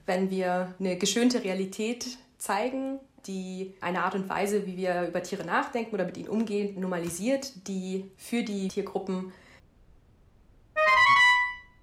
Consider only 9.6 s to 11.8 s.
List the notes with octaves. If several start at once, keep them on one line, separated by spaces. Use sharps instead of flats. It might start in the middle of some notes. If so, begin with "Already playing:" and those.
D#5
C6
B5
C#6
B5